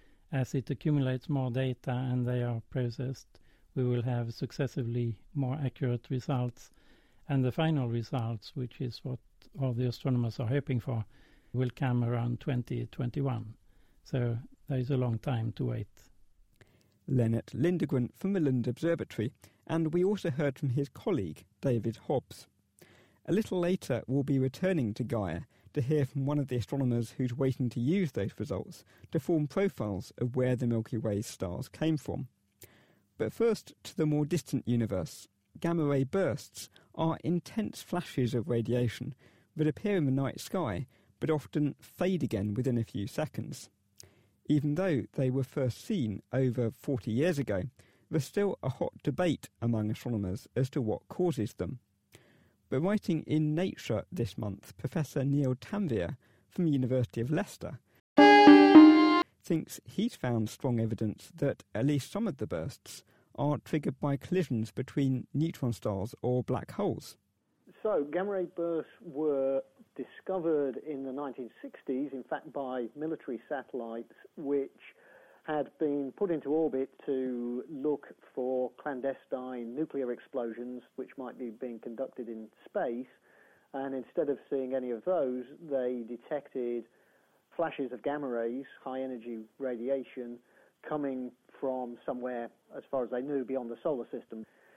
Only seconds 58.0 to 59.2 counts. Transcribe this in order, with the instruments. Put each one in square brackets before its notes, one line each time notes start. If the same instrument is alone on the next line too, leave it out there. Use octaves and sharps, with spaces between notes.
[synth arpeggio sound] D4 [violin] G#4
[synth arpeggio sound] D4 [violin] G4
[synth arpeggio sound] D#4 [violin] F4